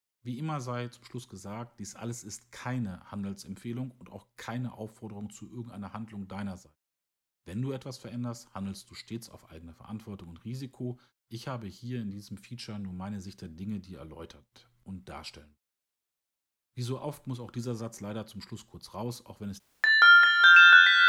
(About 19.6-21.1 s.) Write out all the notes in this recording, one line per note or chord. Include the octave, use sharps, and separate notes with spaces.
A6
F6
A6
G6
E7
F#6
B6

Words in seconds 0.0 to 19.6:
Wie immer sei zum Schluss gesagt, dies alles ist keine Handelsempfehlung und auch keine Aufforderung zu irgendeiner Handlung deinerseits. Wenn du etwas veränderst, handelst du stets auf eigene Verantwortung und Risiko. Ich habe hier in diesem Feature nur meine Sicht der Dinge, die erläutert und darstellen. Wie so oft muss auch dieser Satz leider zum Schluss kurz raus, auch wenn es